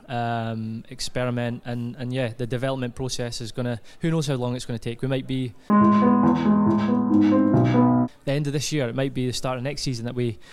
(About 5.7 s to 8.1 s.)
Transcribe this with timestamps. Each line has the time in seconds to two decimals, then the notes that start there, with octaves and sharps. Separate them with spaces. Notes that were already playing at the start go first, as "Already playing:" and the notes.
Already playing: G#3
5.80 A2
6.02 B3
6.23 E2
6.45 G#3
6.66 A2
6.88 B3
7.10 G#2
7.32 C4
7.53 B1
7.74 B3